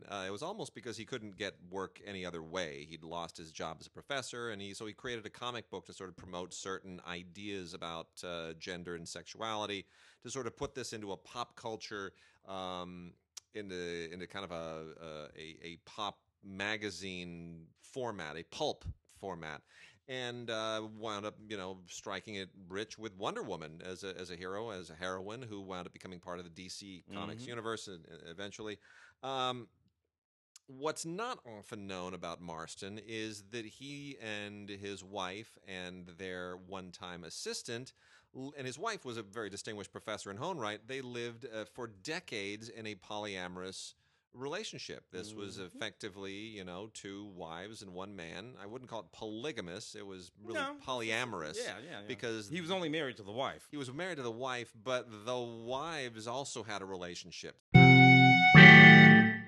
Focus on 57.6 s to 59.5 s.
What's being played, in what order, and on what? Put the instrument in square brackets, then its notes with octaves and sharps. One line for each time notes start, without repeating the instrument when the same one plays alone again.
[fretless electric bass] C3 F3 [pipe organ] F#5
[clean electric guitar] A2 A3 G4 [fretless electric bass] D#3 F#3